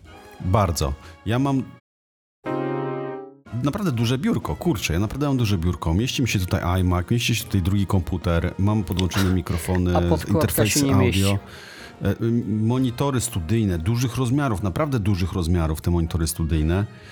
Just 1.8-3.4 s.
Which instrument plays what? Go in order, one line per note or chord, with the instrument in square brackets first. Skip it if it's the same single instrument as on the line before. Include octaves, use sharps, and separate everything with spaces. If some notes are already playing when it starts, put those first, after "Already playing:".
[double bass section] C#3 [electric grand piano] C4 D#4 [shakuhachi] F4 [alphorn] G4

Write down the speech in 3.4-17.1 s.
naprawdę duże biurko, kurczę, ja naprawdę mam duże biurko. Mieści mi się tutaj iMac, mieści się tutaj drugi komputer, mam podłączone mikrofony, nie audio. mieści. E, Monitory studyjne, dużych rozmiarów, naprawdę dużych rozmiarów te monitory studyjne.